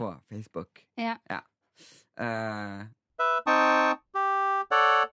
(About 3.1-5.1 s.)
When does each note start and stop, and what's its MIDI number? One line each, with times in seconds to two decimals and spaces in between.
3.19 3.38 71
3.19 3.38 76
3.47 3.92 60
3.47 3.92 63
3.47 3.92 79
3.47 3.92 81
3.47 3.92 85
3.47 3.92 87
4.15 4.61 67
4.71 5.03 69
4.71 5.03 73
4.71 5.03 74
4.71 5.03 78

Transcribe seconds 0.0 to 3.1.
på Facebook. Ja. Eh,